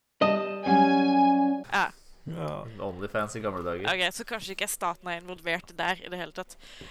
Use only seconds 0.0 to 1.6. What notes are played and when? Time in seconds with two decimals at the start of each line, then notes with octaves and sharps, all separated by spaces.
0.22 G3 D#5 A5
0.66 F#3 G3 C#4 G#5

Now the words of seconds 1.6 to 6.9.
Ja, Ja. Onlyfans i gamle dager. Okay, Så kanskje ikke staten er involvert der i det hele tatt.